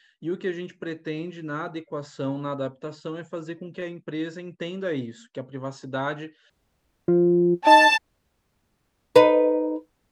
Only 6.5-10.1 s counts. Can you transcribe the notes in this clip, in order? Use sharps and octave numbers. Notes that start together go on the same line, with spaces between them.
F3
D#4 A5
D#4 B4